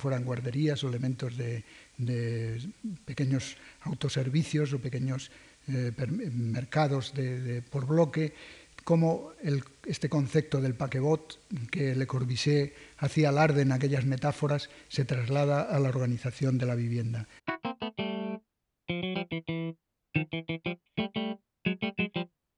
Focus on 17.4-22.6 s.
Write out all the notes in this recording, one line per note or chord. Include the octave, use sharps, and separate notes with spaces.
E4 F#4
A#3 C4
A3 B3
G3 A3
F3
F#3
F3 G3
E3
E3
D#3 F3
E3
E3
F3 G3
G3 A3
G3 A3
F#3 G#3
G3 A3
F#3 G#3
F3 G3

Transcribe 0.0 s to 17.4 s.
fueran guarderías o elementos de, pequeños autoservicios o pequeños eh, mercados de, por bloque, como este concepto del paquebot que Le Corbusier hacía alarde en aquellas metáforas se traslada a la organización de la vivienda.